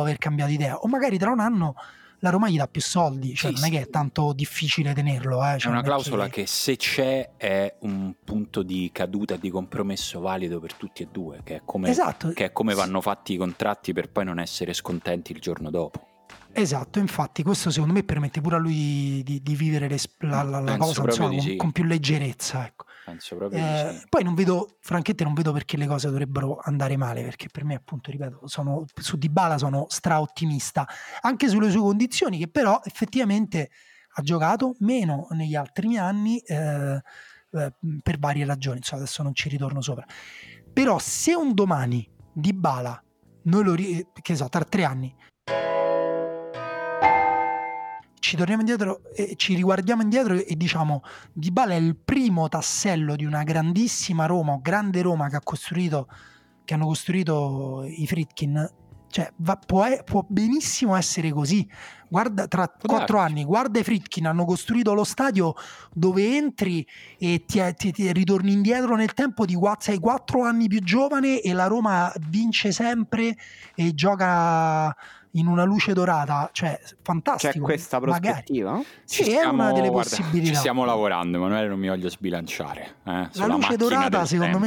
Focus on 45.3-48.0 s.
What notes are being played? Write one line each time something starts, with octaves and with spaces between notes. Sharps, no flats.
E3 G#3 C#4
E3 D#4
G5 A5 C7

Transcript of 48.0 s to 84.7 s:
ci torniamo indietro e ci riguardiamo indietro e diciamo Di Bala è il primo tassello di una grandissima Roma o grande Roma che ha costruito che hanno costruito i Fritkin. Cioè va, può, può, benissimo essere così. Guarda tra quattro anni guarda i Fritkin hanno costruito lo stadio dove entri e ti, ti, ti ritorni indietro nel tempo di sei quattro anni più giovane e la Roma vince sempre e gioca in una luce dorata, cioè fantastico. C'è questa prospettiva? Magari. Sì, stiamo, è una delle guarda, possibilità. Ci stiamo lavorando, Emanuele, non mi voglio sbilanciare. Eh, la luce dorata, secondo tempo.